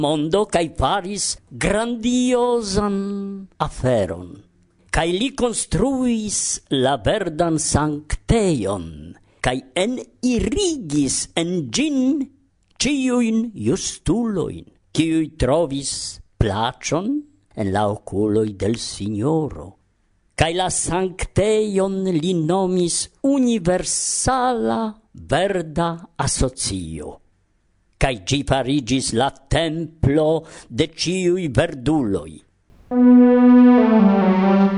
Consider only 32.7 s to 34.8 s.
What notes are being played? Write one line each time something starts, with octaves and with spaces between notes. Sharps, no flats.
B3
A3
G3
F#3
G3